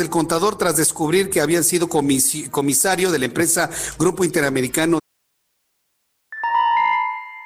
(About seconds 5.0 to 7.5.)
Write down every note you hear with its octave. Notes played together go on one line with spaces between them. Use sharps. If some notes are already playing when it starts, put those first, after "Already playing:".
A6
A#5
B5
A5
C7